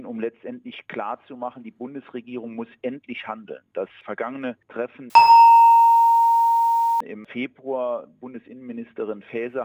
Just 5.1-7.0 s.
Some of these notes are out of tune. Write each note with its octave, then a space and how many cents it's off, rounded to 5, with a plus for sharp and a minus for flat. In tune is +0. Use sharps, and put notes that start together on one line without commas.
A#5 -15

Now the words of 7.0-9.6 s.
im Februar, Bundesinnenministerin Faeser